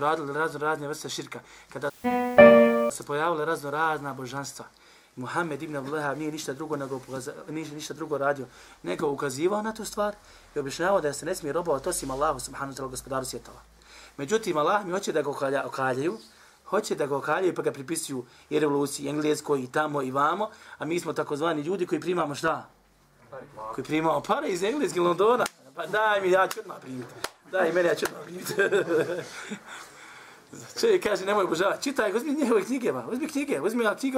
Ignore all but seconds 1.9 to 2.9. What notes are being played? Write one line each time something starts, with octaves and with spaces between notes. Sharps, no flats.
B3
A#3 D5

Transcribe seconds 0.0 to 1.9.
radili razno razne vrste širka, kada